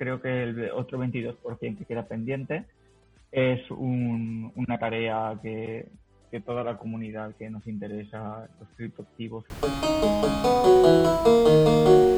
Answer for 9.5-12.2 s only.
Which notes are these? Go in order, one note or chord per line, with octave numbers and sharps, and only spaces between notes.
C#3
D#4
G#3
C#3
B3
F#3
E3
E4
A#3
D#3
A#3
F#3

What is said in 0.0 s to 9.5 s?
creo que el otro 22% que queda pendiente es una tarea que, toda la comunidad que nos interesa los criptoactivos